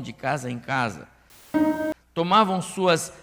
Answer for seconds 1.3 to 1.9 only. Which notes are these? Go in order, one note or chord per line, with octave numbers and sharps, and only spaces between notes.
D#4